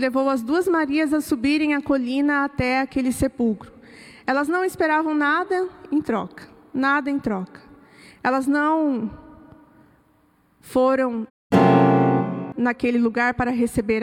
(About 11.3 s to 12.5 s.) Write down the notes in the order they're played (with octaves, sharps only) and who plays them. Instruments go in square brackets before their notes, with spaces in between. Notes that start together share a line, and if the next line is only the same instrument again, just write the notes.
[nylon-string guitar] C3 F3 F#3 A3 A#3 C#4